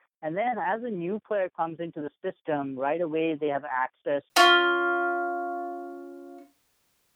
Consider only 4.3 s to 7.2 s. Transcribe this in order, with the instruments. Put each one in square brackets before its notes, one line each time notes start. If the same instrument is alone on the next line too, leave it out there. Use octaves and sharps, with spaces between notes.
[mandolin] C#4 F4